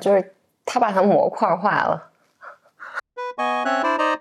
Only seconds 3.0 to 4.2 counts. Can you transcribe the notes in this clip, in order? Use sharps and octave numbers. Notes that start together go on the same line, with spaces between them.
B4
B3 D#5 G#5 C#6
C4 C#4 C#5 E5 F#6
D4 E4 C5 D5
D#4 C5 D5 D#5 A#5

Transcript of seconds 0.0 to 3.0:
就是他把它模块化了。